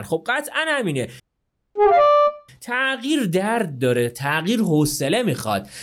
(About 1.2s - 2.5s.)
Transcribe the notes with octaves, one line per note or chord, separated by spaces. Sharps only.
G#4
G4
F5
D5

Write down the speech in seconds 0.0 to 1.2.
خب قطعا همینه.